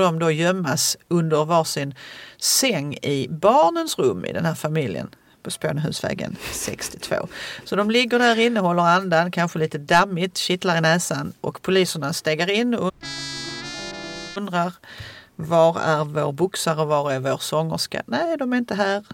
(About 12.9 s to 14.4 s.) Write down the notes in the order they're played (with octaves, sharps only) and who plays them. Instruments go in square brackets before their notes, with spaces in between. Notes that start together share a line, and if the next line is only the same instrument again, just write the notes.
[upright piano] C#3 [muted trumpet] E4
[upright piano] C#3
A#2
A#2
C#3
[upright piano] D3 [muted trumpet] F4
[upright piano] E3
G3
F3
[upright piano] E3 [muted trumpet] F4
[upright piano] E3
F3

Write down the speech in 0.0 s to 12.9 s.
de då gömmas under varsin säng i barnens rum i den här familjen på Spånehusvägen 62. Så de ligger där inne, håller andan, kanske lite dammigt, kittlar i näsan och poliserna stegar in och